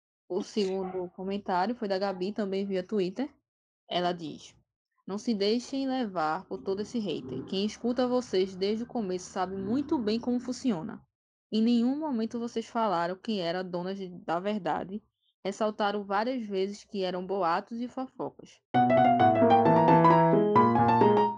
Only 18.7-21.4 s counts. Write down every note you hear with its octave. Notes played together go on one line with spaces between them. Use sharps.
B2 F#5
E5
B2 F#5
F5
A2 F#5
E5
A#3
G5
E3 A5
A#5
E3 A5
B5
E4 A#5
G#3
A#2 B5
A#2 G#5
A5
G#3 A#5
A#5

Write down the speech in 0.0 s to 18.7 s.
O segundo comentário foi da Gabi, também via Twitter. Ela diz: Não se deixem levar por todo esse hater. Quem escuta vocês desde o começo sabe muito bem como funciona. Em nenhum momento vocês falaram quem era dona da verdade ressaltaram várias vezes que eram boatos e fofocas.